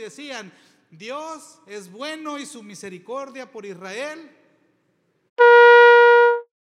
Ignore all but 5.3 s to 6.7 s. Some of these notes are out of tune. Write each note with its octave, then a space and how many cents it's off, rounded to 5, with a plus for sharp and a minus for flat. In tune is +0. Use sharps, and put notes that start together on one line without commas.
A#4 +40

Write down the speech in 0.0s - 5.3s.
decían, Dios es bueno y su misericordia por Israel